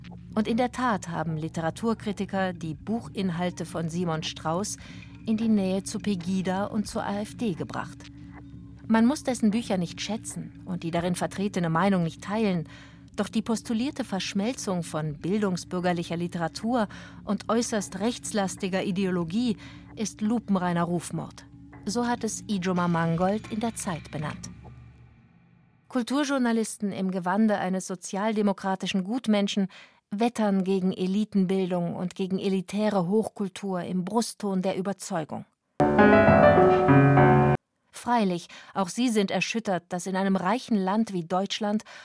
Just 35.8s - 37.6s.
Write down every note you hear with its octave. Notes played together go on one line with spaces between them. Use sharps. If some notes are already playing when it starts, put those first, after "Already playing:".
Already playing: D2 D3 D5
G#3 G#5
E5
E1 E5
D5
F#3
C#3
D2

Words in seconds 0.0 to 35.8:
Und in der Tat haben Literaturkritiker die Buchinhalte von Simon Strauß in die Nähe zu Pegida und zur AfD gebracht. Man muss dessen Bücher nicht schätzen und die darin vertretene Meinung nicht teilen, doch die postulierte Verschmelzung von bildungsbürgerlicher Literatur und äußerst rechtslastiger Ideologie ist lupenreiner Rufmord. So hat es Ijoma Mangold in der Zeit benannt. Kulturjournalisten im Gewande eines sozialdemokratischen Gutmenschen wettern gegen Elitenbildung und gegen elitäre Hochkultur im Brustton der Überzeugung.